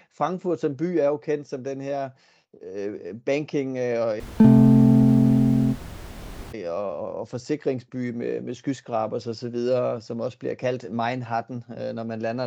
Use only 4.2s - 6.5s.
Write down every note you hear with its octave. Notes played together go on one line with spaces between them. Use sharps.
C3 A3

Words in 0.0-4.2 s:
Frankfurt som by er jo kendt som den her øh, banking øh,